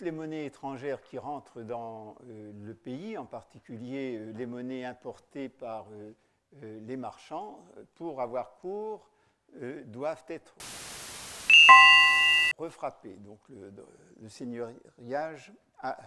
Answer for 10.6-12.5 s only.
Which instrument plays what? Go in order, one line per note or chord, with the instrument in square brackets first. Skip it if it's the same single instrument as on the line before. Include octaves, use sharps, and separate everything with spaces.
[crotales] E7 F7
[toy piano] G5 C6 [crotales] B6